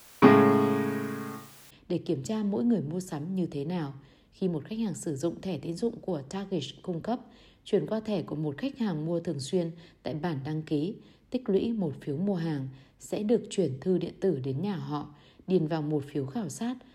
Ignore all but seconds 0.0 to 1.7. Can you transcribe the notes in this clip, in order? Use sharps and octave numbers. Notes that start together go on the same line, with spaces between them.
A2 C#3 G#3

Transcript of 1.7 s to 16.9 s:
để kiểm tra mỗi người mua sắm như thế nào. Khi một khách hàng sử dụng thẻ tín dụng của Target cung cấp, chuyển qua thẻ của một khách hàng mua thường xuyên tại bản đăng ký, tích lũy một phiếu mua hàng sẽ được chuyển thư điện tử đến nhà họ, điền vào một phiếu khảo sát,